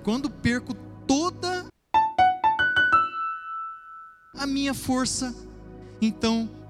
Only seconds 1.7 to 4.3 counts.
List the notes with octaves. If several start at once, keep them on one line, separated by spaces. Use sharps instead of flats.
A5
F#5
A5
F#6
F#6
E6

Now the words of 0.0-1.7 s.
quando perco toda